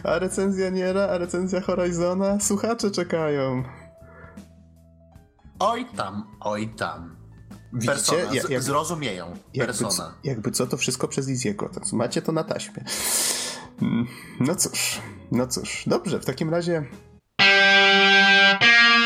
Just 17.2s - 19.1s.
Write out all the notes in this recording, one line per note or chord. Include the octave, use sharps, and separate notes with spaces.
G3
A#3